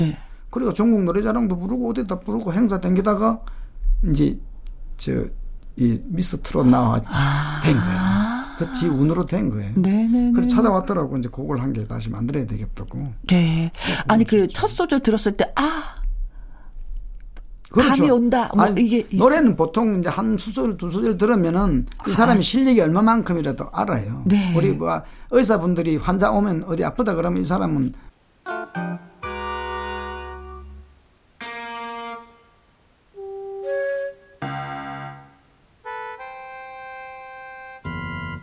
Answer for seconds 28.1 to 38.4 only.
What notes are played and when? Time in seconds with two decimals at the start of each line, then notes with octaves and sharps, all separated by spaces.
28.46 A3 F4 F#4
28.75 F3 G3 D4 D#5 G5
29.23 C#2 G#3 F#4 B4 A#5 D6
31.42 A#3
33.17 G4
33.64 C#5
34.42 C#2
35.85 A4 B4
36.19 C5 G5
37.85 F#1 E2 B5 C6 F6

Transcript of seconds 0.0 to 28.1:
네. 그러니까 전국 노래자랑도 부르고 어디다 부르고 행사 댕기다가 이제 저 이 미스 트롯 나와 아. 된 거야. 그지 운으로 된 거예요. 네네. 그래서 찾아왔더라고 이제 곡을 한 개 다시 만들어야 되겠다고. 네. 아니 그 첫 소절 들었을 때 아. 그렇죠. 감이 온다. 뭐 아니, 이게 노래는 보통 이제 한 수절 두 소절 들으면은 이 사람이 아. 실력이 얼마만큼이라도 알아요. 네. 우리 뭐 의사분들이 환자 오면 어디 아프다 그러면 이 사람은